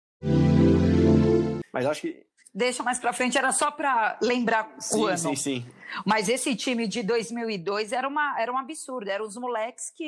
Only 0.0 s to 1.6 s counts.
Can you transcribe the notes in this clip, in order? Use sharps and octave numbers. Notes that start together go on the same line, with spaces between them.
F2 D3 A3 C4 E4 G4 B4
F4 A4